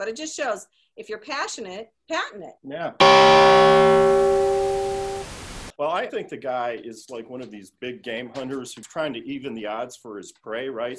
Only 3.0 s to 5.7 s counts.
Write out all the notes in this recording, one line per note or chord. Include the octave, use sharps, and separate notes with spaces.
G4 C#5